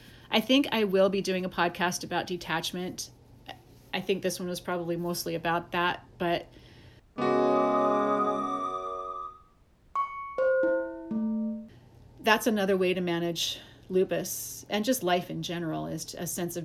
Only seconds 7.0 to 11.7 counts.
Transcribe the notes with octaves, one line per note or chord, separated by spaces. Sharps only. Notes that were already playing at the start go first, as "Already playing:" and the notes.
F#2 C#3 G#3 B3 F#4 D6 D#6
C#6
C5
E4
A3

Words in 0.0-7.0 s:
I think I will be doing a podcast about detachment. I think this one was probably mostly about that, but